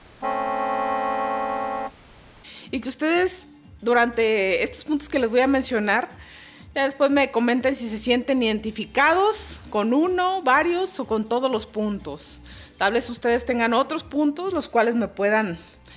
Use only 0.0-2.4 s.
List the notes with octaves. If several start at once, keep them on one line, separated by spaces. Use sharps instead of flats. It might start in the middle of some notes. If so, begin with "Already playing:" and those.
A3 C4 C#4